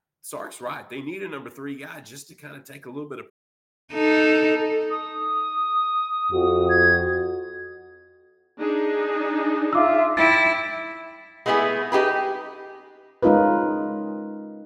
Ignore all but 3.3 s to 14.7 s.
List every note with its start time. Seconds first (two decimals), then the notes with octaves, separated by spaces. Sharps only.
3.93 D#4 A4
4.91 D#6
6.33 F2 F#4
6.69 G#6
8.59 D4 D#4 G#4
9.73 F4 E5 D6 E6
10.17 E4 G5 A6 D7
11.46 G#3 A3 B3 E4 G#4
11.92 D#4 G4 G#4 B4
13.22 G#3 C#4 D#4 F4 A#4 B4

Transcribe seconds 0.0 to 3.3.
Sark's right. They need a number three guy just to kind of take a little bit of